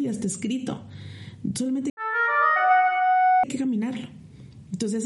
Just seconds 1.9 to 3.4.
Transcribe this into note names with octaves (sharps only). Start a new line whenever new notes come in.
A4
A#4
D5
D#5
F#5
F#5
F#5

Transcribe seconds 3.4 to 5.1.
hay que caminarlo. Entonces